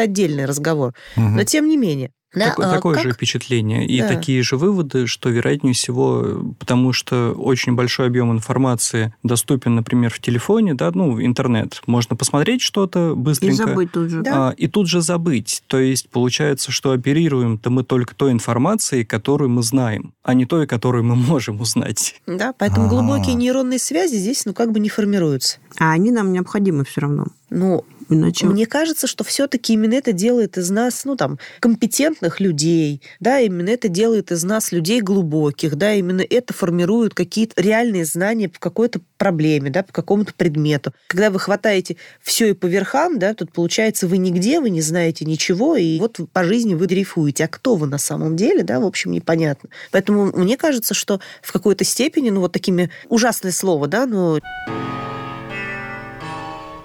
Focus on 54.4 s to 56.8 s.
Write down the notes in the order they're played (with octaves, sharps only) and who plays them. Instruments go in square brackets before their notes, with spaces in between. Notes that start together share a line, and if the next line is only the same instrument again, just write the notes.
[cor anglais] F#5
[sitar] F2 [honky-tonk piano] A2 C3 [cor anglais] G#4
[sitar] G3 [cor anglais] D4
[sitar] D#3 A4 [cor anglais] C#5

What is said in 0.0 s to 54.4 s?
отдельный разговор. Угу. Но тем не менее. Да, так, а, такое как? же впечатление и да. такие же выводы, что, вероятнее всего, потому что очень большой объем информации доступен, например, в телефоне, да, ну, в интернет. Можно посмотреть что-то быстренько. И забыть тут же. Да. А, и тут же забыть. То есть получается, что оперируем-то мы только той информацией, которую мы знаем, а не той, которую мы можем узнать. Да, поэтому А-а-а. глубокие нейронные связи здесь, ну, как бы не формируются. А они нам необходимы все равно. Ну, Иначе... Мне кажется, что все-таки именно это делает из нас, ну, там, компетентных людей, да, именно это делает из нас людей глубоких, да, именно это формирует какие-то реальные знания по какой-то проблеме, да, по какому-то предмету. Когда вы хватаете все и по верхам, да, тут получается вы нигде, вы не знаете ничего, и вот по жизни вы дрейфуете. А кто вы на самом деле, да, в общем, непонятно. Поэтому мне кажется, что в какой-то степени, ну, вот такими, ужасное слово, да, но